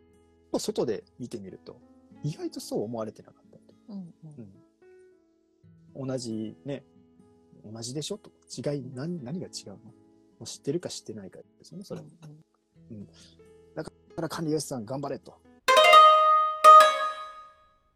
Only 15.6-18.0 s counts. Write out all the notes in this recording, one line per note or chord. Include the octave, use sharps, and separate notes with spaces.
C5
D#5
F5
D#5
D#5
C#5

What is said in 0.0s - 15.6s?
を外で見てみると、意外とそう思われてなかったりとかうんうんうん。同じね、同じでしょと。違い、何、何が違うの？もう知ってるか知ってないかですよね、それも。だから管理栄養士さん頑張れと。